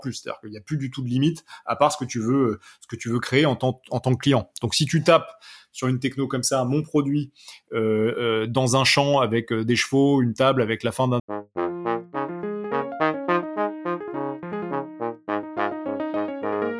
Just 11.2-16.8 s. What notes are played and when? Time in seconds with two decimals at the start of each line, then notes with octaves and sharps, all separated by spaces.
11.29 G#2
11.57 F2 F3 F4
11.85 A#2
12.14 C#3 D#4
12.28 F3 F4
12.43 G#3 G#4
12.64 G#4
12.71 C#3 A#3 A#4
12.81 C#4 C#5
12.92 F5
13.00 D#3 D#4 D#5
13.14 C#4 C#5
13.28 F3 D#4 D#5
13.43 D#4 D#5
13.57 G#3 D#4
13.85 F3
14.00 G#4
14.08 F4
14.14 C#3 D#4
14.43 F3 F4
14.52 G#3 G#4
14.62 F3 F4
14.71 C#3 D#4
15.00 A#2
15.28 G#2 D#4
15.43 D#4
15.57 G#2 F4 F5
15.71 D#4 D#5
15.86 G#2 C#4 C#5
16.00 D#4 D#5
16.14 G#2 D#4 D#5
16.28 C#4 C#5
16.42 G#2 A#4
16.53 G#4
16.62 A#3 A#4